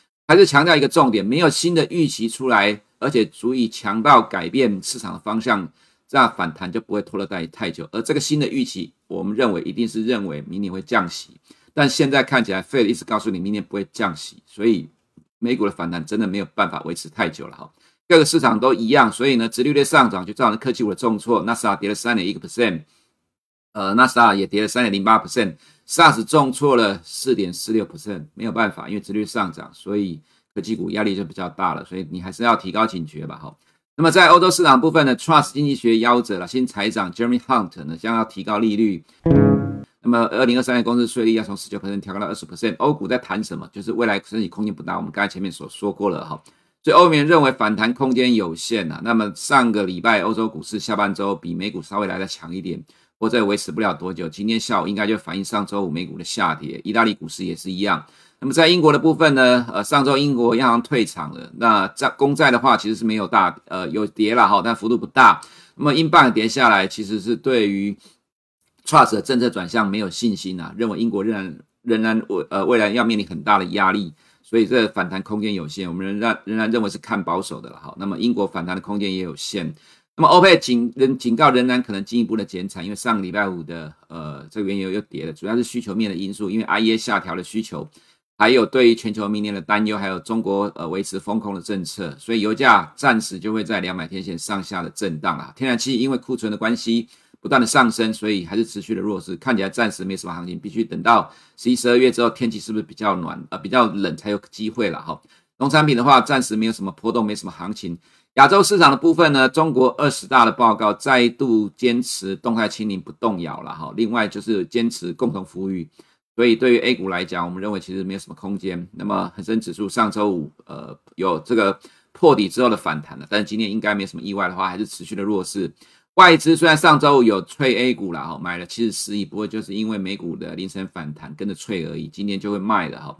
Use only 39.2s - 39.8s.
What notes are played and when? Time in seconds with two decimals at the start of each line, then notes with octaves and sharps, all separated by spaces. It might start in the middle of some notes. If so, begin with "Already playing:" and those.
39.26 E3
39.31 C#3
39.35 G#2